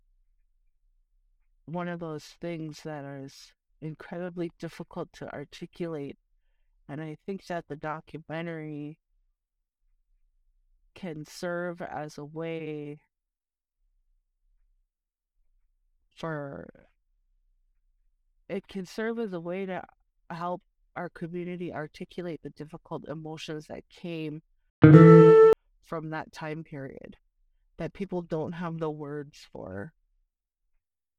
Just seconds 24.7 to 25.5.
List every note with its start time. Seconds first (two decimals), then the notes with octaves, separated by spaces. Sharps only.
24.84 D#3
24.93 E3 A4